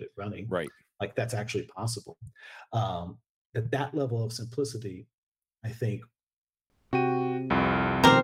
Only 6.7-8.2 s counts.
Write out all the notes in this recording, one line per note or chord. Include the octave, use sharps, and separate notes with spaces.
C3 F#4 G5 D#7
C2 F2
B2 D#3 F3 C4 G4 A#4 C5